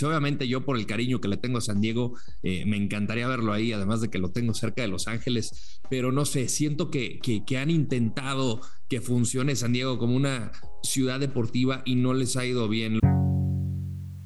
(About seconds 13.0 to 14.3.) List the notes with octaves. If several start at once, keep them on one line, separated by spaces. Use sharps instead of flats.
F#2 C#3 F#3